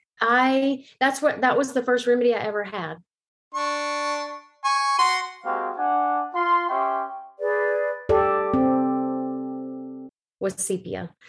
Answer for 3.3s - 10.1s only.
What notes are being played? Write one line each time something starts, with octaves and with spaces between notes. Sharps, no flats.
D4 C#6
G#5 C#6
F#4 C6
G#3 A#3 C4 F#4 G4 F5
D4 F#5 G#5
F4 C6
C#4 G4 E5 G5 C6 C#6
G#4 B4 D5
G4 A4 D5
C4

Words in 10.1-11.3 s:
was sepia.